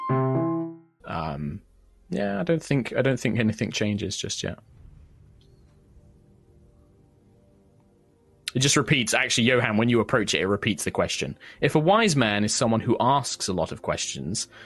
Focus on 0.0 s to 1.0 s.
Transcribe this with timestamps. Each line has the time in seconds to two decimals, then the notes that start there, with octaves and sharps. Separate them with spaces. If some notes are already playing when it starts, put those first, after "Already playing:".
Already playing: C6
0.09 C3
0.35 E3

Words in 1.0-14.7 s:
Um, yeah, I don't think I don't think anything changes just yet. It just repeats. Actually, Johan, when you approach it, it repeats the question. If a wise man is someone who asks a lot of questions,